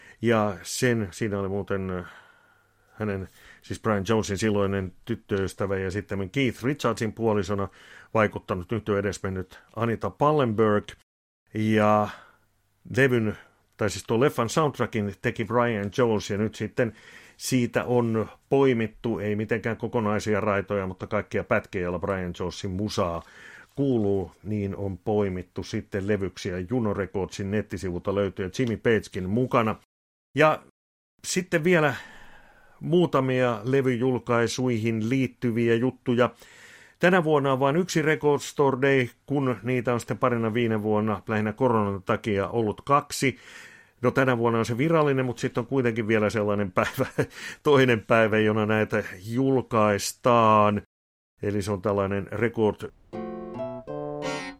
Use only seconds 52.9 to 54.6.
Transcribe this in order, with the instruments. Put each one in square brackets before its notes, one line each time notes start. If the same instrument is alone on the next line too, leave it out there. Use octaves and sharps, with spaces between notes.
[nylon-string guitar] F3 A3 F#4
B2 E5
[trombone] D3 [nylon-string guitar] C5
[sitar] F#3 C4 C#4